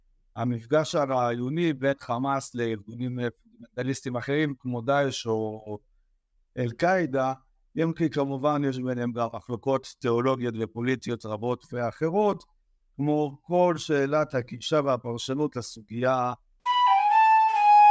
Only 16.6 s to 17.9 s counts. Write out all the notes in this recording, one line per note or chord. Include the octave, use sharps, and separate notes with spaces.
B5
G5
G#5
A5
A5
G#5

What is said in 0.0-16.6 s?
המפגש הרעיוני בין חמאס לארגונים פונדמנטליסטים אחרים כמו דאעש או אל-קאעידה, אם כי כמובן יש ביניהם גם מחלוקות תיאולוגיות ופוליטיות רבות ואחרות, כמו כל שאלת הגישה והפרשנות לסוגיה